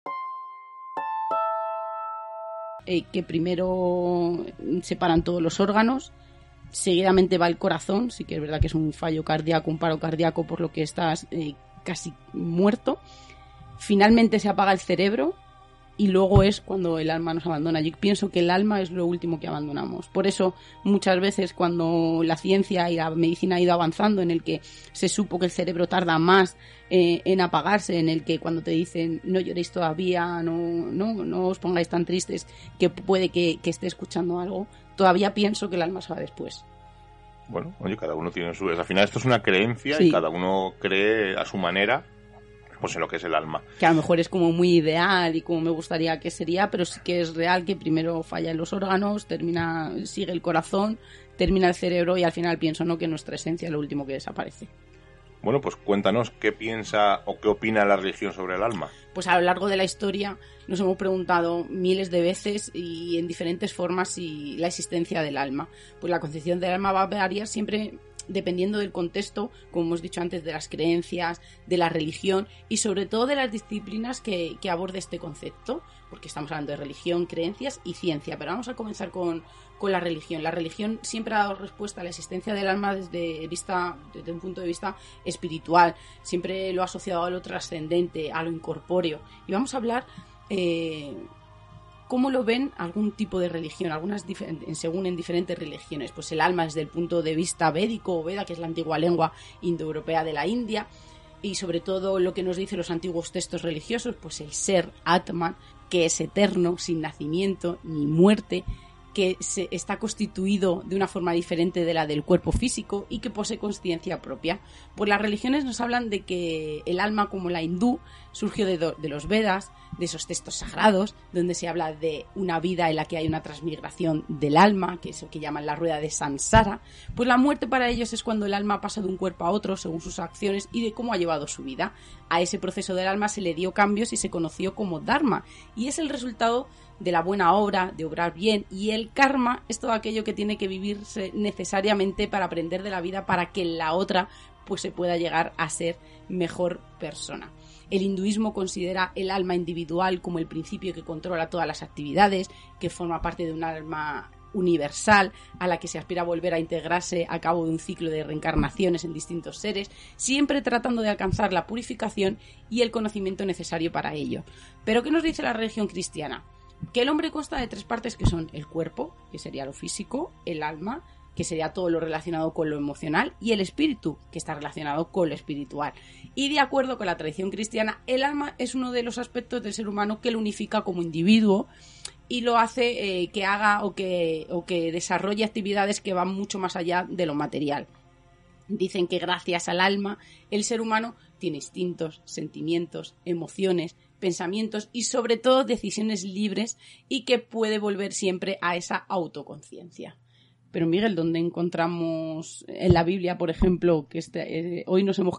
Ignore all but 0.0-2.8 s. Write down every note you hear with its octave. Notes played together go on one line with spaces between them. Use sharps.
C6
A5
E5